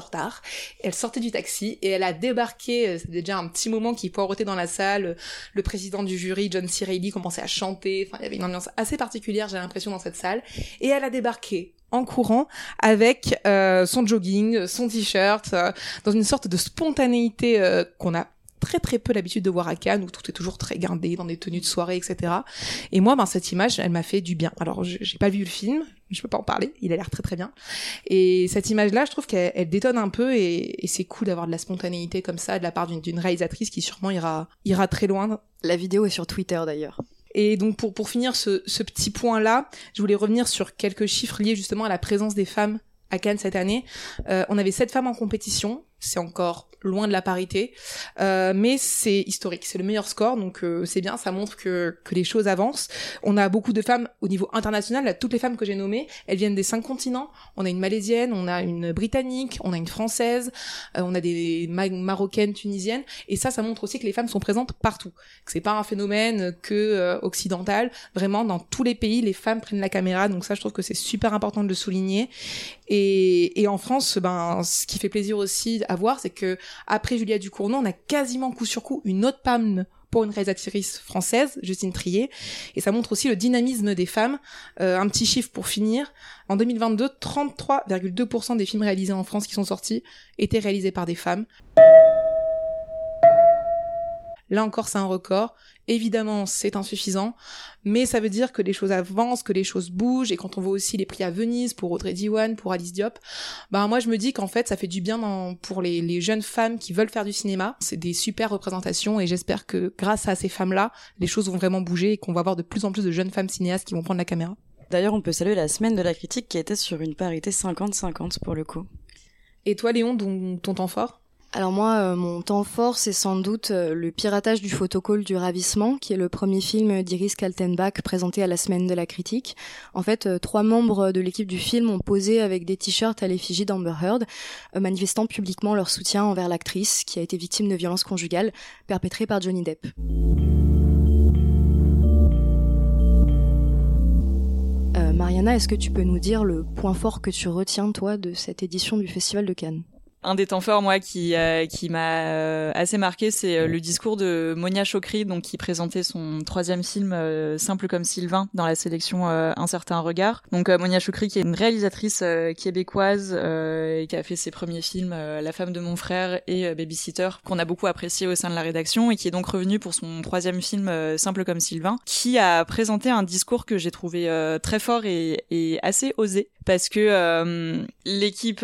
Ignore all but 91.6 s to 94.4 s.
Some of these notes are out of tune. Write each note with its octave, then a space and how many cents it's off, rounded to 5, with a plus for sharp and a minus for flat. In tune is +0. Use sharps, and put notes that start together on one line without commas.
E5 -40
E5 +45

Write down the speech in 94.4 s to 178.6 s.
Là encore, c'est un record. Évidemment, c'est insuffisant, mais ça veut dire que les choses avancent, que les choses bougent, et quand on voit aussi les prix à Venise pour Audrey Diwan, pour Alice Diop, ben moi je me dis qu'en fait ça fait du bien pour les, les jeunes femmes qui veulent faire du cinéma. C'est des super représentations, et j'espère que grâce à ces femmes-là, les choses vont vraiment bouger et qu'on va avoir de plus en plus de jeunes femmes cinéastes qui vont prendre la caméra. D'ailleurs, on peut saluer la semaine de la critique qui était sur une parité 50-50 pour le coup. Et toi, Léon, ton, ton temps fort? Alors moi, euh, mon temps fort, c'est sans doute euh, le piratage du photocall du ravissement, qui est le premier film d'Iris Kaltenbach présenté à la semaine de la critique. En fait, euh, trois membres de l'équipe du film ont posé avec des t-shirts à l'effigie d'Amber Heard, manifestant publiquement leur soutien envers l'actrice qui a été victime de violences conjugales perpétrées par Johnny Depp. Mariana, est-ce que tu peux nous dire le point fort que tu retiens, toi, de cette édition du Festival de Cannes? Un des temps forts moi qui euh, qui m'a euh, assez marqué c'est euh, le discours de Monia Chokri donc qui présentait son troisième film simple comme Sylvain dans la sélection un certain regard. Donc Monia Chokri qui est une réalisatrice québécoise et qui a fait ses premiers films La femme de mon frère et Babysitter qu'on a beaucoup apprécié au sein de la rédaction et qui est donc revenue pour son troisième film simple comme Sylvain qui a présenté un discours que j'ai trouvé très fort et, et assez osé parce que l'équipe